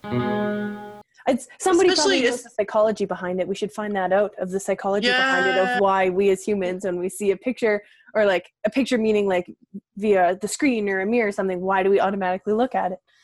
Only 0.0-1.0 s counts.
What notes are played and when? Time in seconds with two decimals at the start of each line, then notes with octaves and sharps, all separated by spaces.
0.04 G#3
0.12 B2
0.19 G#3